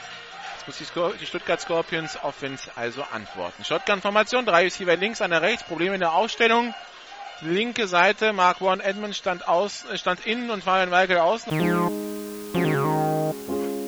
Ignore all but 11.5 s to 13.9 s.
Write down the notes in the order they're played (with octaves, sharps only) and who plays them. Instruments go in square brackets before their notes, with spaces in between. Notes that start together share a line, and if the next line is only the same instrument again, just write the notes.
[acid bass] D#3
[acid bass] F3 [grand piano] G#3 D#4 G#4
[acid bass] F3 [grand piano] G#3 C#4 F#4
[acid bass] D#3
C#3
D#3
[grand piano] G#3 C#4 F4 G#4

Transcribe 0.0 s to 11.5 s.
Jetzt muss die, Skor die Stuttgart Scorpions Offense also antworten. Shotgun-Formation, drei Receiver links, einer rechts. Probleme in der Aufstellung. Linke Seite, Mark Warren Edmonds stand, aus, stand innen und Fabian Weigel außen.